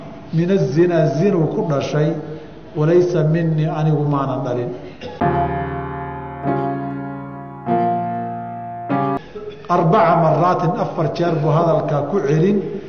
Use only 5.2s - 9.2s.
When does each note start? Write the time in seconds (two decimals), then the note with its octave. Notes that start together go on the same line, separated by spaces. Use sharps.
5.21 D#2 C#3 F3
6.43 C#3 G3 C#4 F4
7.66 A#2 F3 A#3
8.89 C#3 G3 C#4 G4